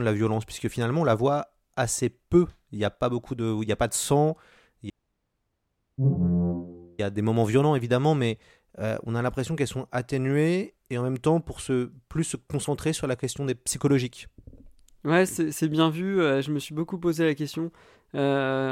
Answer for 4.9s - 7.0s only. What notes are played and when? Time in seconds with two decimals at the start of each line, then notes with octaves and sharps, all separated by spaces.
5.98 C3
6.03 C#3
6.09 F3
6.14 F2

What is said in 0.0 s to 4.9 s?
de la violence? Puisque finalement, on la voit assez peu. Il n'y a pas beaucoup de, il n'y a pas de sang. Il